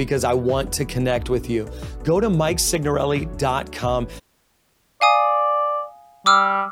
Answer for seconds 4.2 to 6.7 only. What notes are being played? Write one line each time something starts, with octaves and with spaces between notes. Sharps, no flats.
D5 F5 G#5 D#6
G3 D6 E6 F6